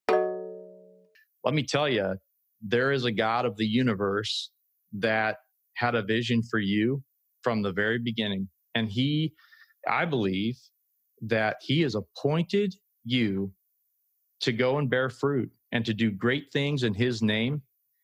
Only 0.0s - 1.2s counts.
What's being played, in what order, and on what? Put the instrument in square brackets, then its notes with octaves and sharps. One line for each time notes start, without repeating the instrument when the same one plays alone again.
[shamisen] F#3 [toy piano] A4 D#5